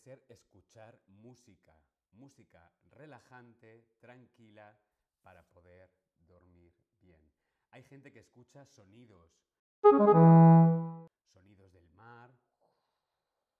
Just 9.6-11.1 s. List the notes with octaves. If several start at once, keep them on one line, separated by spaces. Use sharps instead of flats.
G#4
C#4
G#3
G#4
E3